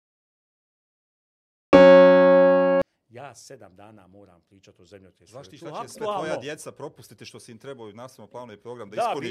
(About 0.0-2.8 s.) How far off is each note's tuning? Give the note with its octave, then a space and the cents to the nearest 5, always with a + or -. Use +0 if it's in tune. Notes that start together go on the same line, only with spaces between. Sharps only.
F#3 -30 C#4 -20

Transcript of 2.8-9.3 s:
Ja sedam dana moram pričati o zemljotresu. Znaš ti šta će sve tvoja djeca propustiti što si im trebao u nastavnom planu i program da, Da, ispuniš?